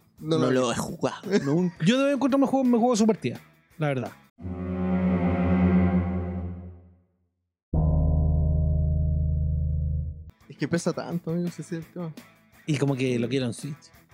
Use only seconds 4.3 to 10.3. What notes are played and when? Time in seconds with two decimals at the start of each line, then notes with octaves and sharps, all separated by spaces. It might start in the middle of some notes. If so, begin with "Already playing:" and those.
4.42 F2 F#3
7.73 F1 D#2